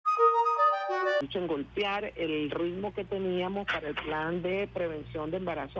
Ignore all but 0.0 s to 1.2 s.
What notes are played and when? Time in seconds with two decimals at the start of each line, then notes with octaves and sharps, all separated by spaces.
0.05 D#6
0.18 A#4
0.32 A#5
0.44 D#6
0.57 D5
0.71 G5
0.88 F#4
1.04 D5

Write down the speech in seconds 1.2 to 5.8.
dicho, en golpear el ritmo que teníamos para el plan de prevención de embarazo